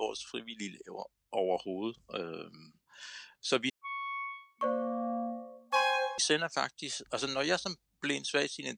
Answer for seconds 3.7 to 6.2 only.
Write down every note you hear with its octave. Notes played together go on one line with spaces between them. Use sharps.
C#6
A#3 C5 D5 C#6
C5 G5 G#5 C6 C#6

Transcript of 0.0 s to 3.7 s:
vores frivillige laver overhovedet. Øh, så vi